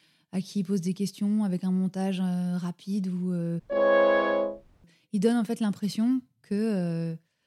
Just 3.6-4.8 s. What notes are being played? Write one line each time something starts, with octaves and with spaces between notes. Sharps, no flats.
G#3 C4 E4 B4 C#5